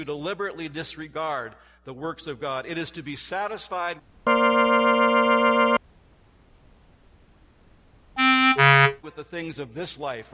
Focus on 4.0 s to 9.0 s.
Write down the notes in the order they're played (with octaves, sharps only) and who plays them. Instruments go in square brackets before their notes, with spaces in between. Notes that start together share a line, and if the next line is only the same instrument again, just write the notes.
[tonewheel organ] A#3 C5 D5 C6 F6
[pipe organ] C4
C#3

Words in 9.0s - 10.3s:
with the things of this life